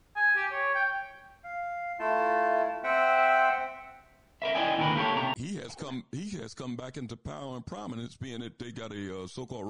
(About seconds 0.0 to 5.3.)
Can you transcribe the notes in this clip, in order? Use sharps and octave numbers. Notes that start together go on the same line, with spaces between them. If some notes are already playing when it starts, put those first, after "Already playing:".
G#5
G4
C#5
G5
F5
A3 E4 F4 A5
C4 C5 E5 F#5 G5
A#4 B4 E5
D#4 E4 D5 D#5 G5 G#5
D#2 D3 D#3 B3 A#4 B4
A#3 G4 A4 C#5
C3 A#5